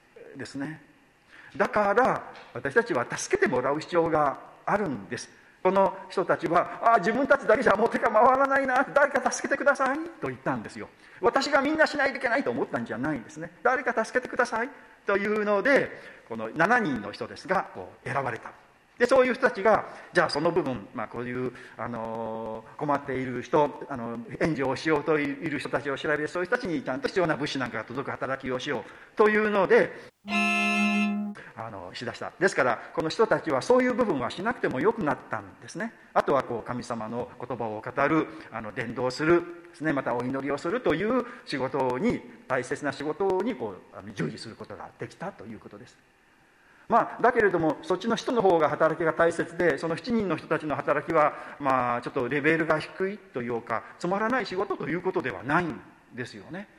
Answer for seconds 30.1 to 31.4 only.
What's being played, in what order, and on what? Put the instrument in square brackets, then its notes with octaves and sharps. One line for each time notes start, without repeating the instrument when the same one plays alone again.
[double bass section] G#3 [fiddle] F4 E6